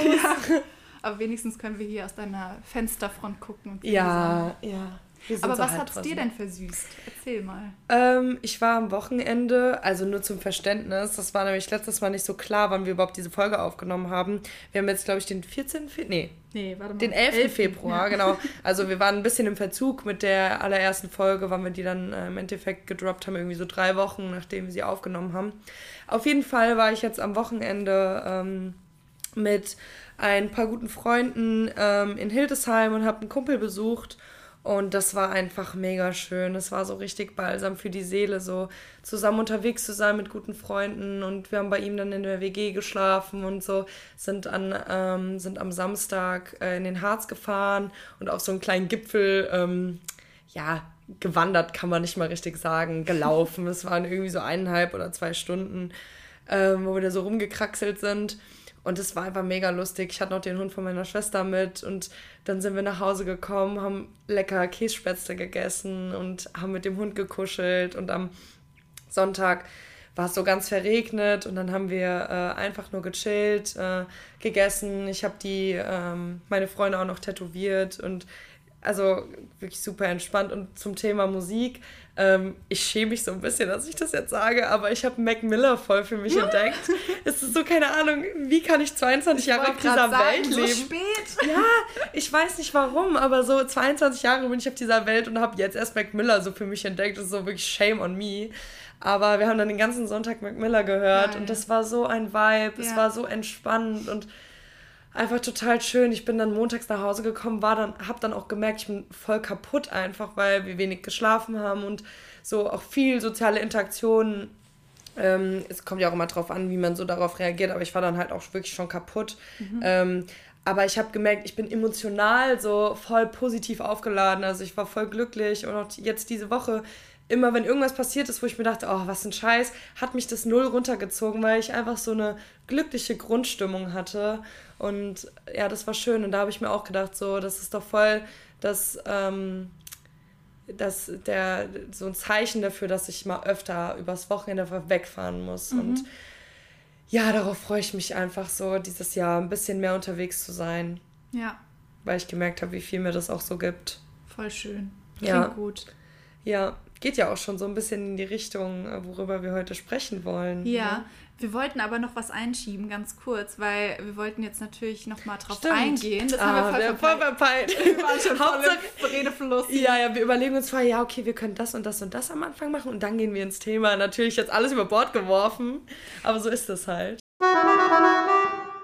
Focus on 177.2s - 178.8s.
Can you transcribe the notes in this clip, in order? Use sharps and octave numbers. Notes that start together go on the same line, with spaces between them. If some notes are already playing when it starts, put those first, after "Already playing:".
F#4
E4
G4
F#4
E4
F#4
G4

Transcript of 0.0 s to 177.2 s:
Ja. Aber wenigstens können wir hier aus deiner Fensterfront gucken. ja, ja. Aber was hat es dir denn versüßt? Erzähl mal. Ähm, ich war am Wochenende, also nur zum Verständnis, das war nämlich letztes Mal nicht so klar, wann wir überhaupt diese Folge aufgenommen haben. Wir haben jetzt, glaube ich, den 14. Fe nee. Nee, warte mal. Den 11. 11. Februar, ja. genau. Also wir waren ein bisschen im Verzug mit der allerersten Folge, wann wir die dann äh, im Endeffekt gedroppt haben, irgendwie so drei Wochen, nachdem wir sie aufgenommen haben. Auf jeden Fall war ich jetzt am Wochenende ähm, mit ein paar guten Freunden ähm, in Hildesheim und habe einen Kumpel besucht und das war einfach mega schön. Es war so richtig balsam für die Seele, so zusammen unterwegs zu sein mit guten Freunden. Und wir haben bei ihm dann in der WG geschlafen und so, sind, an, ähm, sind am Samstag äh, in den Harz gefahren und auf so einen kleinen Gipfel, ähm, ja, gewandert kann man nicht mal richtig sagen, gelaufen. es waren irgendwie so eineinhalb oder zwei Stunden, ähm, wo wir da so rumgekraxelt sind. Und es war einfach mega lustig. Ich hatte noch den Hund von meiner Schwester mit und dann sind wir nach Hause gekommen, haben lecker Kässpätzle gegessen und haben mit dem Hund gekuschelt. Und am Sonntag war es so ganz verregnet und dann haben wir äh, einfach nur gechillt, äh, gegessen. Ich habe die, ähm, meine Freunde auch noch tätowiert und also wirklich super entspannt. Und zum Thema Musik, ähm, ich schäme mich so ein bisschen, dass ich das jetzt sage, aber ich habe Mac Miller voll für mich entdeckt. Es ist so, keine Ahnung, wie kann ich 22 ich Jahre auf dieser sagen, Welt leben? So spät. Ja, ich weiß nicht warum, aber so 22 Jahre bin ich auf dieser Welt und habe jetzt erst Mac Miller so für mich entdeckt. Das ist so wirklich shame on me. Aber wir haben dann den ganzen Sonntag Mac Miller gehört Geil. und das war so ein Vibe, ja. es war so entspannt und einfach total schön. Ich bin dann montags nach Hause gekommen, war dann, hab dann auch gemerkt, ich bin voll kaputt einfach, weil wir wenig geschlafen haben und so auch viel soziale Interaktion. Ähm, es kommt ja auch immer drauf an, wie man so darauf reagiert, aber ich war dann halt auch wirklich schon kaputt. Mhm. Ähm, aber ich habe gemerkt, ich bin emotional so voll positiv aufgeladen. Also ich war voll glücklich und auch jetzt diese Woche immer wenn irgendwas passiert ist, wo ich mir dachte, oh, was ein Scheiß, hat mich das null runtergezogen, weil ich einfach so eine glückliche Grundstimmung hatte. Und ja, das war schön. Und da habe ich mir auch gedacht, so, das ist doch voll das, ähm, das der, so ein Zeichen dafür, dass ich mal öfter übers Wochenende wegfahren muss. Mhm. Und ja, darauf freue ich mich einfach so, dieses Jahr ein bisschen mehr unterwegs zu sein. Ja. Weil ich gemerkt habe, wie viel mir das auch so gibt. Voll schön. Klingt ja. gut. Ja, geht ja auch schon so ein bisschen in die Richtung, äh, worüber wir heute sprechen wollen. Ja, ne? wir wollten aber noch was einschieben, ganz kurz, weil wir wollten jetzt natürlich noch mal drauf Stimmt. eingehen. Das ah, haben wir voll, wir voll verpeilt. Wir waren schon voll Redefluss. Ja, ja, wir überlegen uns zwar, ja, okay, wir können das und das und das am Anfang machen und dann gehen wir ins Thema. Natürlich jetzt alles über Bord geworfen, aber so ist das halt.